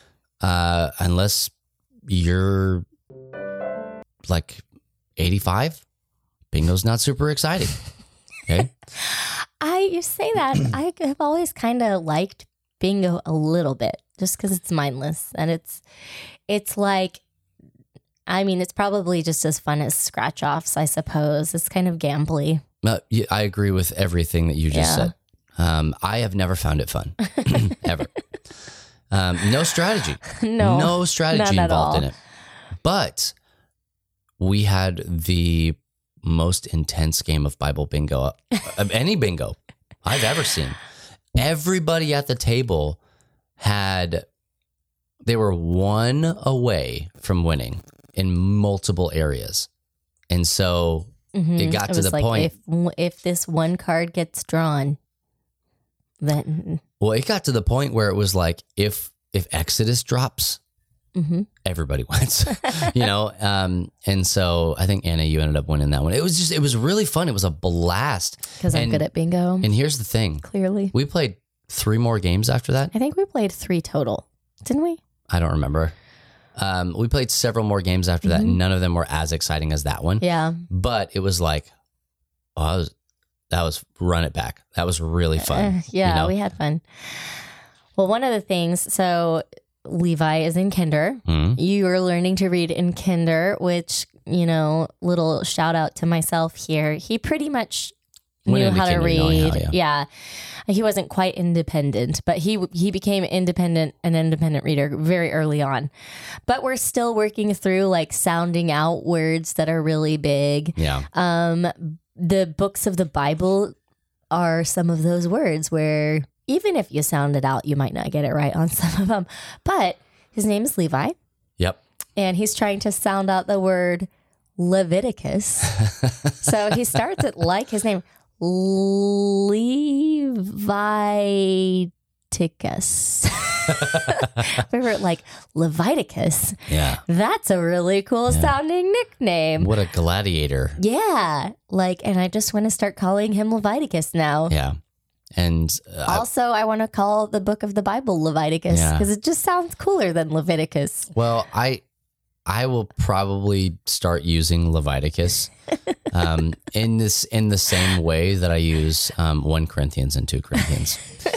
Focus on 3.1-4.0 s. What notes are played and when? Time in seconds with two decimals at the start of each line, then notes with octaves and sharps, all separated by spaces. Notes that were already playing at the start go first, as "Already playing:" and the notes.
Already playing: C3
3.33 G2 B4 D5
3.60 C5 E5
3.75 A3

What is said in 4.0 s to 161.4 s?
like 85, bingo's not super exciting. Okay. I you say that I have always kind of liked bingo a little bit just because it's mindless and it's it's like I mean it's probably just as fun as scratch offs I suppose it's kind of gambly Uh, yeah, I agree with everything that you just Yeah. said. Um, I have never found it fun, ever. Um, no strategy. no no strategy involved in it. But we had the most intense game of Bible bingo uh, of any bingo I've ever seen. Everybody at the table had they were one away from winning in multiple areas. And so Mhm. it got to was the like point- if if this one card gets drawn then well it got to the point where it was like if if Exodus drops mhm. everybody wins, you know. Um, and so I think Anna, you ended up winning that one. It was just, it was really fun. It was a blast. because I'm good at bingo And here's the thing: clearly we played three more games after that. I think we played three total didn't we I don't remember. Um, we played several more games after that. None of them were as exciting as that one, yeah but it was like, oh, that was, that was run it back. That was really fun. Uh, yeah, you know? we had fun. Well, one of the things, so Levi is in kinder. Mhm. You are learning to read in kinder, which, you know, little shout out to myself here. He pretty much Knew how to read. how, yeah. He wasn't quite independent, but he he became independent an independent reader very early on. But we're still working through like sounding out words that are really big. Yeah. Um, the books of the Bible are some of those words where even if you sound it out, you might not get it right on some of them. But his name is Levi, Yep. and he's trying to sound out the word Leviticus. so he starts it like his name, Leviticus. we were like Leviticus. Yeah. That's a really cool sounding nickname. What a gladiator. Yeah. Like, and I just want to start calling him Leviticus now. Yeah. And uh, Also, I want to call the book of the Bible Leviticus Yeah. because it just sounds cooler than Leviticus. Well, I I will probably start using Leviticus um, in this in the same way that I use um, one Corinthians and two Corinthians,